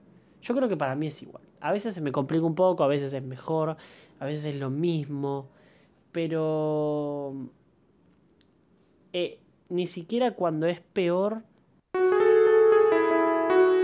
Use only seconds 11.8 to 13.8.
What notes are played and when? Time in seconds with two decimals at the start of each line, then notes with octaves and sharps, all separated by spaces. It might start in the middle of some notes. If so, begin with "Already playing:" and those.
11.94 F#4
12.12 G#4
12.20 A4
12.47 A4
12.72 G#4
12.92 E4
13.11 E4
13.50 F#4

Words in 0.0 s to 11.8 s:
Yo creo que para mí es igual. A veces se me complica un poco, a veces es mejor, a veces es lo mismo. Pero... Eh, ni siquiera cuando es peor